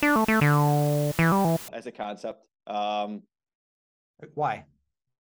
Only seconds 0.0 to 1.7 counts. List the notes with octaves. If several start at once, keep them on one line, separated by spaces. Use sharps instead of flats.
D4
A3
A3
D3
E3
G3
E3